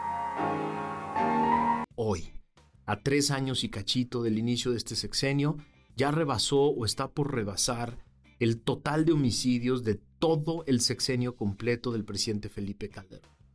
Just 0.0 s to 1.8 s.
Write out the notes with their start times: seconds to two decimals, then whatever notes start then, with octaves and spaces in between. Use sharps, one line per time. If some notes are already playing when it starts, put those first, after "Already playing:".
Already playing: F2 C#3 F3 G#3 C#4 A#5
0.37 G2 D#3 G#3 C#4 F4
1.16 D#3 G3 A#3 C#4 A5
1.43 A#5
1.52 B5
1.61 A#5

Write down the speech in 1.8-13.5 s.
hoy a tres años y cachito del inicio de este sexenio, ya rebasó o está por rebasar el total de homicidios de todo el sexenio completo del presidente Felipe Calderón.